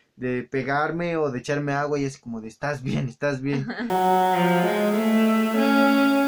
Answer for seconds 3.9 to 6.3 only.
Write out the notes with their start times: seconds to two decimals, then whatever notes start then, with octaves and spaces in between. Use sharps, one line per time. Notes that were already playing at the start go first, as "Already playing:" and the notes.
Already playing: F#3
4.34 F3
4.65 G#3
4.96 A3
5.57 C#4